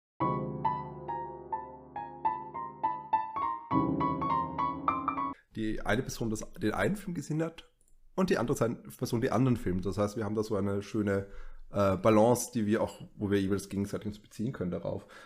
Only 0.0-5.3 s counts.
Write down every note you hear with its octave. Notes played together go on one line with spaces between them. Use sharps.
D2 C3 F3 G#3 B5 C#6
A5 B5
G#5 A#5
A5 B5
G#5 A#5
A5 B5
A#5 C6
A5 B5
A5 B5
C#6
A#5 C6
F1 D#2 C#3 E3 G3 B5 C#6
B5 C#6
C#6
A#5 C6
B5 C#6
C6 D6
D6
B5 C#6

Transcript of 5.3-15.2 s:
die eine Person das, den einen Film gesehen hat und die andere Person den anderen Film. Das heißt, wir haben da so eine schöne äh, Balance, die wir auch, wo wir jeweils gegenseitig uns beziehen können darauf.